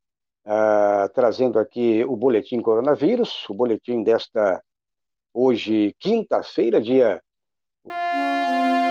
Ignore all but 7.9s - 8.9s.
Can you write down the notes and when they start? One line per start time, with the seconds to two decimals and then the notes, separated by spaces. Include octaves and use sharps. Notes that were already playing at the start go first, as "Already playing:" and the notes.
Already playing: F4
8.13 C#4
8.46 C4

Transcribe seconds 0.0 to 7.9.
uh, trazendo aqui o boletim coronavírus, o boletim desta hoje quinta-feira, dia o